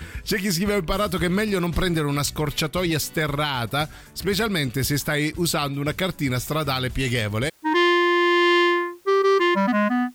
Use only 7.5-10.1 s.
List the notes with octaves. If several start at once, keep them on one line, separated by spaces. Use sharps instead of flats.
D#4
F4
G4
G4
F4
G3
B3
G#3
B3